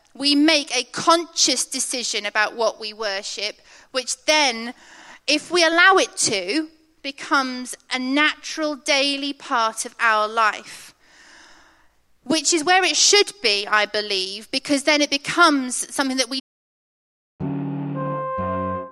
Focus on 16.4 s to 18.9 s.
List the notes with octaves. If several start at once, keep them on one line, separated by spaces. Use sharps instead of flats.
D3 F#3 C#4
C5
F#2